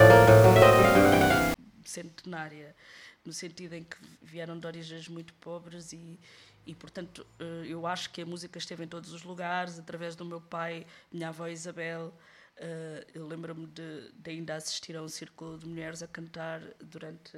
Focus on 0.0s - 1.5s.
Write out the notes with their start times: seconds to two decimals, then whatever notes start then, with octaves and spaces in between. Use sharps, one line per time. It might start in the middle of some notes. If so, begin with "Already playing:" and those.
Already playing: A2 F3 D5
0.10 A#3
0.27 A2
0.44 F#3
0.56 E5
0.62 C4 D#5
0.73 D#5
0.79 G3
0.84 F5
0.95 G2 G5
1.05 F#5
1.12 E3 G5
1.21 F#5
1.30 E3 F5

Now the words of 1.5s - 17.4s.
centenária, no sentido em que vieram de origens muito pobres e, e portanto, eh, eu acho que a música esteve em todos os lugares, através do meu pai, minha avó Isabel. eh, eu lembro-me de, de ainda assistir a um círculo de mulheres a cantar durante